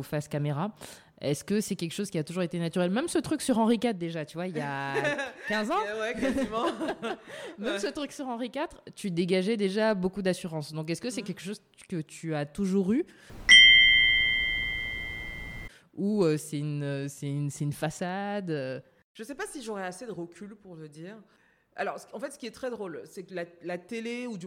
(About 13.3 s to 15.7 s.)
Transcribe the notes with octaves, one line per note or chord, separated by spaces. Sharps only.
B6 C7 G7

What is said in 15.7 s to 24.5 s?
ou euh, c'est une, c'est une, une façade euh, Je sais pas si j'aurais assez de recul pour le dire. Alors, en fait, ce qui est très drôle, c'est que la, la télé, ou du